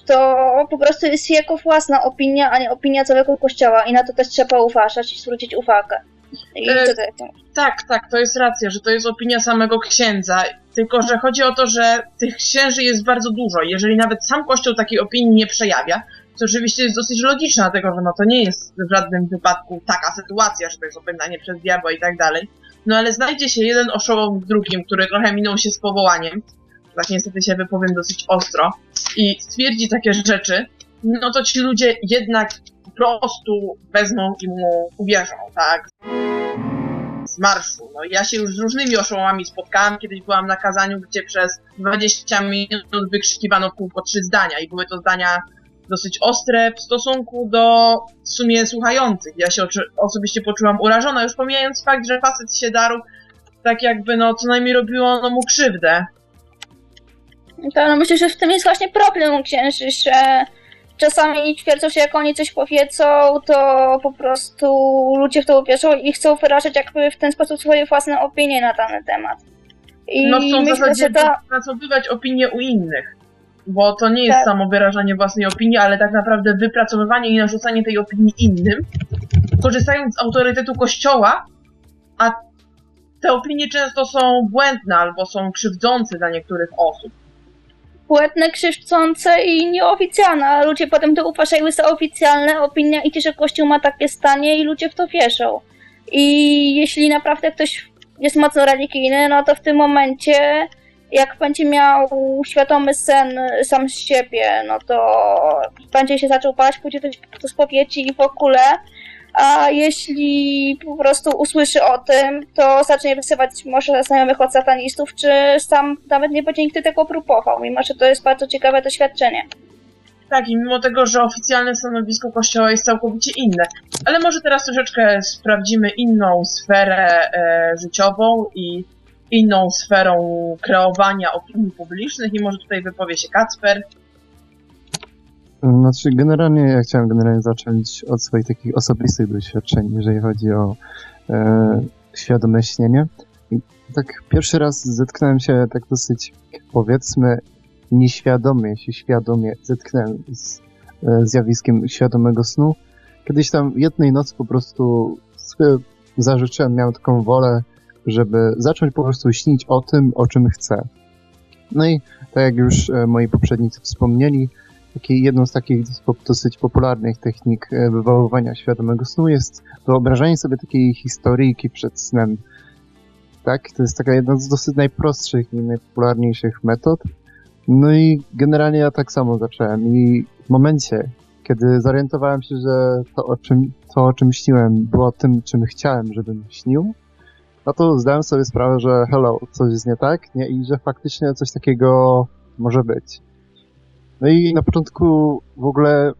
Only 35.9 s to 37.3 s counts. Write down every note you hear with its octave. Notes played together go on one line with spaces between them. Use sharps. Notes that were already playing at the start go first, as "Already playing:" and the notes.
G#3 B3 F4 G#4 B4
D#2 A#2 C#3 F3 A3 C4